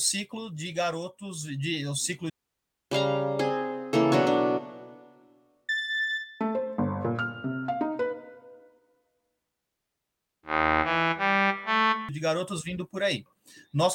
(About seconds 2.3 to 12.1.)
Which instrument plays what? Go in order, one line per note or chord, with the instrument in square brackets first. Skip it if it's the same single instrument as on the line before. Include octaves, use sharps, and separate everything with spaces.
[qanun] C#3 G3 F5 A#5
C4 G#4
C#3 E3 A#3 A4
B2 F#3 D4 F#4
D4
[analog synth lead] A6
[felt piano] A3
C5
G1
A#2
F6
C3
F5
D#4
B4
[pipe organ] D#2
E3
G3
A3